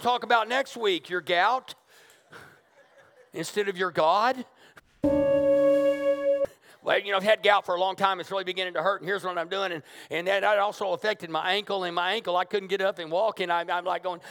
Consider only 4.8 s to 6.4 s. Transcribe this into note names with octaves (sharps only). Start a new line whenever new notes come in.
D4 C#5